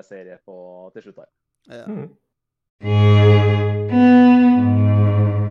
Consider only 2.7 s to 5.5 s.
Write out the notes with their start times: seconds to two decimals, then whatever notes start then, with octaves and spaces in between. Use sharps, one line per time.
2.84 G#2 G#4
3.92 B3
4.56 G#2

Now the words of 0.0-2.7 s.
serie på, til slutt her. Ja. Mm.